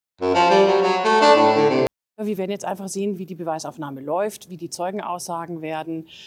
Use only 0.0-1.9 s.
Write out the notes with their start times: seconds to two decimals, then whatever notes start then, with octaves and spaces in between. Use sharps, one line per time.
0.21 F#2
0.34 F3
0.50 G3
0.68 F#3
0.82 F#3
1.04 A3
1.22 D4
1.35 A2
1.56 D3
1.70 C3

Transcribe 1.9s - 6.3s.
wir werden jetzt einfach sehen, wie die Beweisaufnahme läuft, wie die Zeugenaussagen werden.